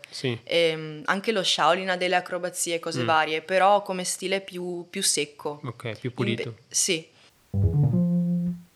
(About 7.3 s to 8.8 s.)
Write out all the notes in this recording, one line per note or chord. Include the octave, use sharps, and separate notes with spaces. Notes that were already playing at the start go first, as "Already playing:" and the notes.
G2
E2
D3
A#2
F3